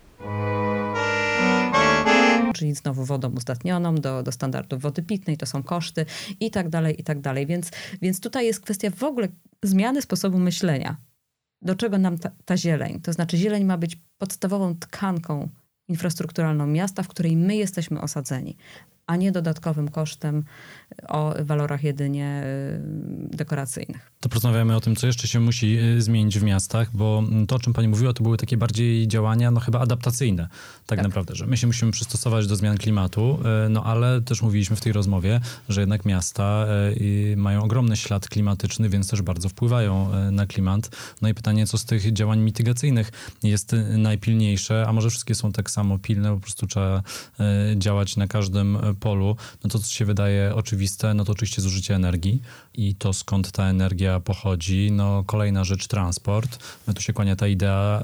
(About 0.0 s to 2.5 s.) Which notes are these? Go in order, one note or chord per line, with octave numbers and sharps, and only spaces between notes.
G#2 B4
D4 A#4
F#3 B3
D#2 A3 C#4 D4 C#6
A3 A#3 C4 D4 G#4 A4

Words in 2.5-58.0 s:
czyli znowu wodą uzdatnioną do, do standardów wody pitnej, to są koszty i tak dalej, i tak dalej. Więc, więc tutaj jest kwestia w ogóle zmiany sposobu myślenia. Do czego nam ta, ta zieleń? To znaczy zieleń ma być podstawową tkanką infrastrukturalną miasta, w której my jesteśmy osadzeni a nie dodatkowym kosztem o walorach jedynie y, dekoracyjnych. To porozmawiamy o tym, co jeszcze się musi y, zmienić w miastach, bo to, o czym pani mówiła, to były takie bardziej działania, no chyba adaptacyjne, tak, tak. naprawdę, że my się musimy przystosować do zmian klimatu, y, no ale też mówiliśmy w tej rozmowie, że jednak miasta mają ogromny ślad klimatyczny, więc też bardzo wpływają na klimat. No i pytanie, co z tych działań mitygacyjnych jest najpilniejsze, a może wszystkie są tak samo pilne, po prostu trzeba działać na każdym polu, no to co się wydaje oczywiste, no to oczywiście zużycie energii i to skąd ta energia pochodzi. No kolejna rzecz, transport. No tu się kłania ta idea,